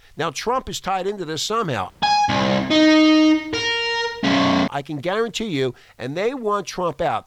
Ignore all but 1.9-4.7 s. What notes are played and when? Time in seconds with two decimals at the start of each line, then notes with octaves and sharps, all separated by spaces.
2.03 G#5
2.29 C2
2.71 D#4
3.54 A#4
4.24 B1 C#4